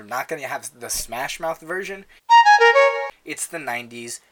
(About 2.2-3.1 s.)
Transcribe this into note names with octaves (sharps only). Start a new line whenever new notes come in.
A#5
G#5
A#4
C#5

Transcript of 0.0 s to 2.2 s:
You're not gonna have the Smash Mouth version.